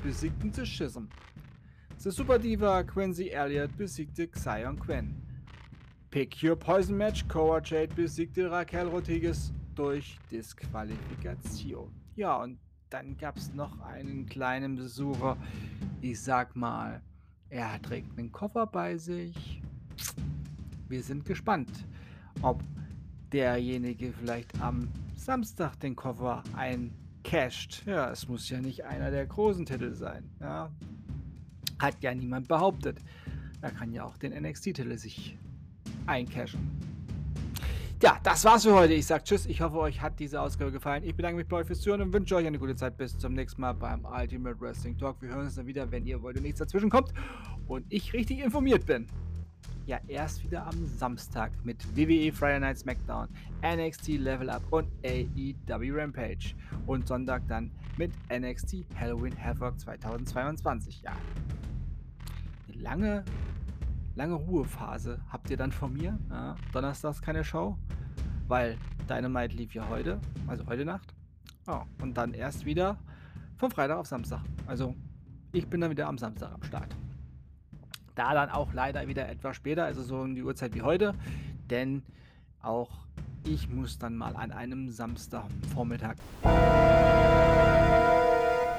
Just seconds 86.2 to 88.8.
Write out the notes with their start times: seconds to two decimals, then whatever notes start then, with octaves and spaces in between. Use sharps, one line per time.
86.44 D1 A#1 G#2 B3 E4 A#4 B4 F5